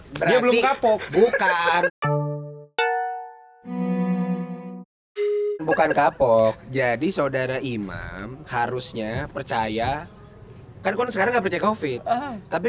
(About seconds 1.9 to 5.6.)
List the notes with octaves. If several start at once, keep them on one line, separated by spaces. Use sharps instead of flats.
D3 A4 D5
A#4 F#5 A5
F3 F#3 B3
G#4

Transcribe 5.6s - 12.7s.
bukan kapok. Jadi saudara Imam harusnya percaya kan kon sekarang nggak percaya covid. Ah. tapi